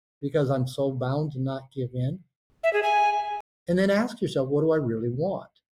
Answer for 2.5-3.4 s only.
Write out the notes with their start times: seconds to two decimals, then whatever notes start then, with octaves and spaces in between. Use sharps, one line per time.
2.64 E5
2.73 G#4
2.83 G#5